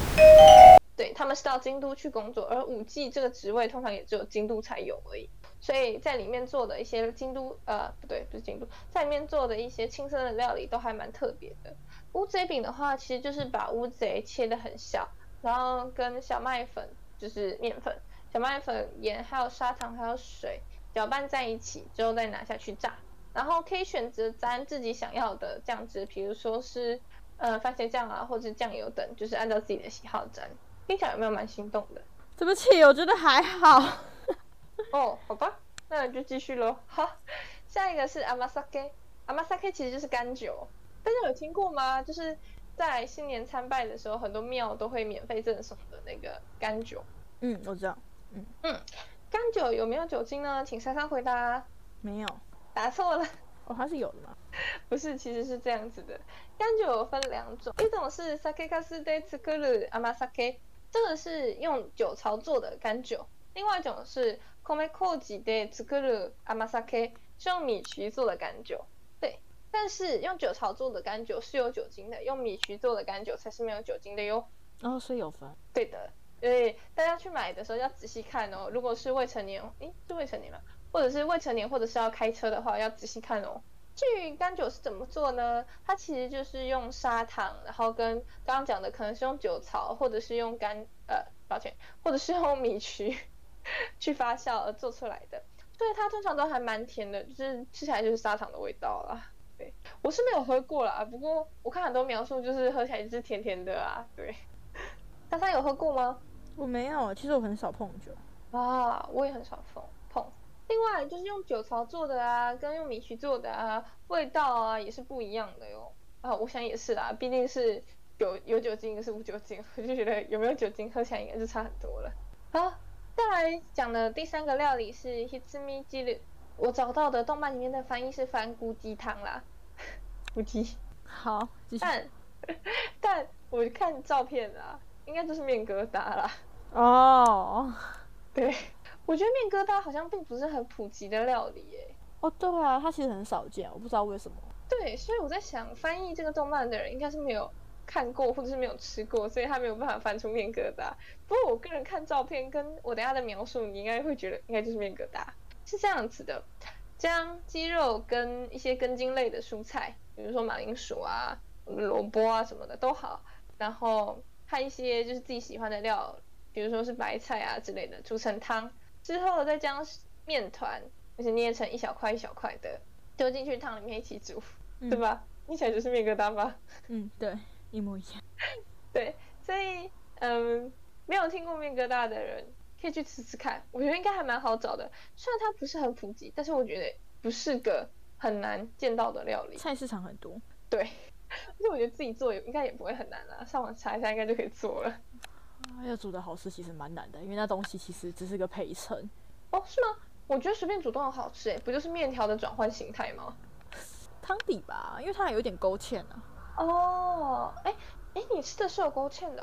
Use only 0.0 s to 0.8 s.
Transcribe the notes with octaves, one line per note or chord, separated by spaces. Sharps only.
D#5
G5
F#5
E5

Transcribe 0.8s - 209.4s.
对他们是到京都去工作，而五 G 这个职位通常也只有京都才有而已。所以在里面做的一些京都呃不对不是京都，在里面做的一些轻生的料理都还蛮特别的。乌贼饼的话，其实就是把乌贼切的很小，然后跟小麦粉就是面粉、小麦粉、盐还有砂糖还有水搅拌在一起之后再拿下去炸，然后可以选择沾自己想要的酱汁，比如说是呃番茄酱啊或者酱油等，就是按照自己的喜好沾。听起来有没有蛮心动的？对不起，我觉得还好。哦，好吧，那就继续喽。好，下一个是阿玛萨克，阿玛萨克其实就是干酒，大家有听过吗？就是在新年参拜的时候，很多庙都会免费赠送的那个干酒。嗯，我知道。嗯嗯，干酒有没有酒精呢？请珊珊回答。没有，答错了。哦，它是有的吗？不是，其实是这样子的。干酒分两种，一种是 sake kasu de tsukuru amasake，这个是用酒槽做的干酒。另外一种是 kome koji de tsukuru amasake，是用米曲做的干酒。对，但是用酒槽做的干酒是有酒精的，用米曲做的干酒才是没有酒精的哟。哦，所以有分。对的，所以大家去买的时候要仔细看哦。如果是未成年，诶，是未成年吗？或者是未成年，或者是要开车的话，要仔细看哦。至于干酒是怎么做呢？它其实就是用砂糖，然后跟刚刚讲的可能是用酒槽，或者是用干呃，抱歉，或者是用米曲。去发酵而做出来的，对它通常都还蛮甜的，就是吃起来就是砂糖的味道啦。对我是没有喝过啦，不过我看很多描述就是喝起来就是甜甜的啊。对，莎莎有喝过吗？我没有，其实我很少碰酒啊，我也很少碰碰。另外就是用酒槽做的啊，跟用米曲做的啊，味道啊也是不一样的哟。啊，我想也是啦，毕竟是有有酒精，一个是无酒精， 我就觉得有没有酒精喝起来应该是差很多了。好，再来讲的第三个料理是 Hitsumi Jiru，我找到的动漫里面的翻译是翻菇鸡汤啦，菇鸡。好，但但我看照片啊，应该就是面疙瘩啦。哦，对，我觉得面疙瘩好像并不是很普及的料理耶。哦，对啊，它其实很少见，我不知道为什么。对，所以我在想，翻译这个动漫的人应该是没有看过或者是没有吃过，所以他没有办法翻出面疙瘩。不过我个人看照片跟我等下的描述，你应该会觉得应该就是面疙瘩，是这样子的：将鸡肉跟一些根茎类的蔬菜，比如说马铃薯啊、萝卜啊什么的都好，然后和一些就是自己喜欢的料，比如说是白菜啊之类的，煮成汤之后，再将面团就是捏成一小块一小块的，丢进去汤里面一起煮。对吧？听起来就是面疙瘩吧？嗯，对，一模一样。对，所以嗯，没有听过面疙瘩的人可以去吃吃看，我觉得应该还蛮好找的。虽然它不是很普及，但是我觉得不是个很难见到的料理。菜市场很多。对，而且我觉得自己做也应该也不会很难啦，上网查一下应该就可以做了。啊，要煮的好吃其实蛮难的，因为那东西其实只是个陪衬。哦，是吗？我觉得随便煮都很好吃，诶，不就是面条的转换形态吗？汤底吧，因为它还有点勾芡呢。哦，哎哎，你吃的是有勾芡的？